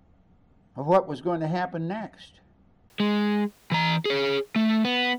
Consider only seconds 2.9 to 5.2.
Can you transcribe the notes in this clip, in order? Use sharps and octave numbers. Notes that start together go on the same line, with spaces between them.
G#3
E3 A#5
G#4 C#5
A3
B3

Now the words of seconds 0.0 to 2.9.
of what was going to happen next.